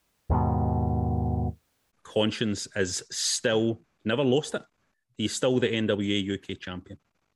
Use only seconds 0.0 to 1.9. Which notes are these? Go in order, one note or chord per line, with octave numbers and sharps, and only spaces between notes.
D#2 G#2 B2